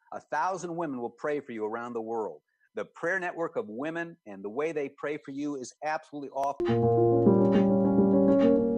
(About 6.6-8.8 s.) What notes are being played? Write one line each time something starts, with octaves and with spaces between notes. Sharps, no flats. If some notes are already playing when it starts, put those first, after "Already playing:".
Already playing: F4
A#2
A#2
F4
C#4
G3
C#4
G3
C#4
C#4
G3
C#4
C#4
A#3
C#4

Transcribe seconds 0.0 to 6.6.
a thousand women will pray for you around the world. The prayer network of women and the way they pray for you is absolutely off